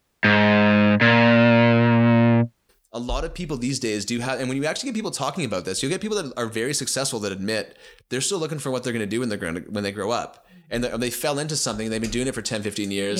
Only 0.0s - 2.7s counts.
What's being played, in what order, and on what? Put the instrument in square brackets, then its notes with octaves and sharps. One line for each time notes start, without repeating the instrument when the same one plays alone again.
[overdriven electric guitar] G#2
A#2